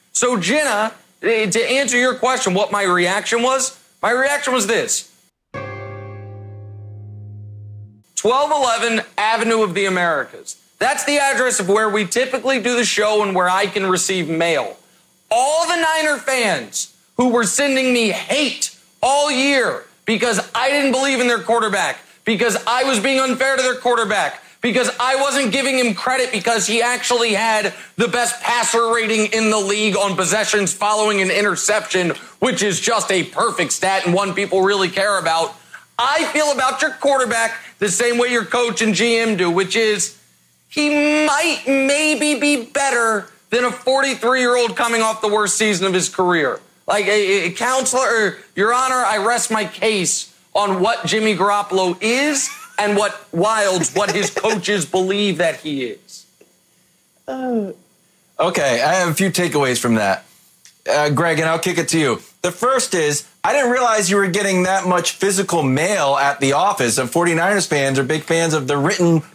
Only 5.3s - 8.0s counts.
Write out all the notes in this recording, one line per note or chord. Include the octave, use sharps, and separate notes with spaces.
G#2 D4 F4 G4 C5 C#5